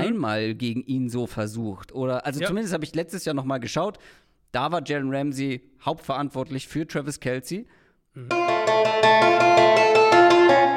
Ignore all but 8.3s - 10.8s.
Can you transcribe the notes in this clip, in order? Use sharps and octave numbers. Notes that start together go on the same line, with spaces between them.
F4
A3
A3
A3
A3
F4
F4
A3
A4
A4
F4
F4
C#4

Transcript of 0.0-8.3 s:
einmal gegen ihn so versucht. Oder also ja. zumindest habe ich letztes Jahr noch mal geschaut. Da war Jalen Ramsey hauptverantwortlich für Travis Kelsey, mhm.